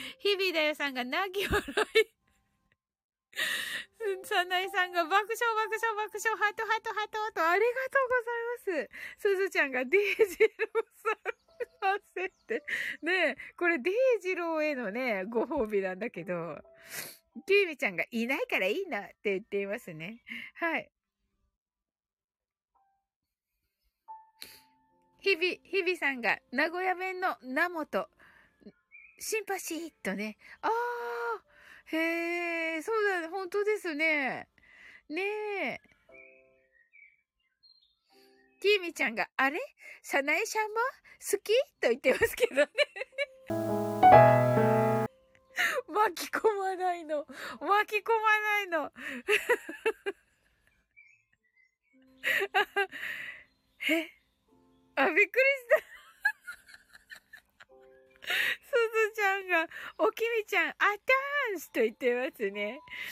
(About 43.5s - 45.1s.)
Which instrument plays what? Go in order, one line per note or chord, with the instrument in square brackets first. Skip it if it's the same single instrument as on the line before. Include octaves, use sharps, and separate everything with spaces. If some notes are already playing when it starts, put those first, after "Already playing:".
Already playing: [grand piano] A2 G#3 E4
G#3
[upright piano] F#5
[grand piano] B2 [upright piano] E5 G#5
[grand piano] A3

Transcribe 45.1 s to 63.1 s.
巻き込まないの。巻き込まないの。え？あ、びっくりした。すずちゃんが、おきみちゃん、あたーんすと言ってますね。